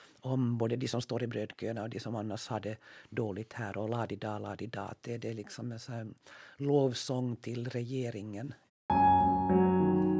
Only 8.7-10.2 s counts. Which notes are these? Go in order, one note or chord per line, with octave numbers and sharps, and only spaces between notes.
F#2 G#5
F#2
F#3
D#3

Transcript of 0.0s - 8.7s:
om både de som står i brödköerna och de som annars har det dåligt här och ladida, ladida. ladi-da. Det, det är liksom en sån lovsång till regeringen